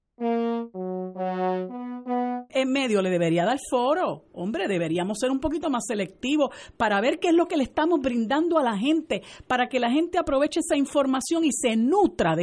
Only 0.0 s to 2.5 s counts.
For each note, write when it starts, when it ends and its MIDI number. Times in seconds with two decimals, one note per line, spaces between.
0.20 0.59 58
0.73 1.06 54
1.15 1.63 54
1.70 1.97 59
2.05 2.36 59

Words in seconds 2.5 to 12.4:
medio le debería dar foro. Hombre, deberíamos ser un poquito más selectivos para ver qué es lo que le estamos brindando a la gente, para que la gente aproveche esa información y se nutra de